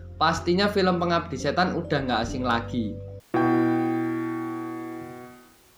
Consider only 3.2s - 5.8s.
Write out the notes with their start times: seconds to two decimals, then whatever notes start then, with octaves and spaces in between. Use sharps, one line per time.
3.34 B2 E4 G5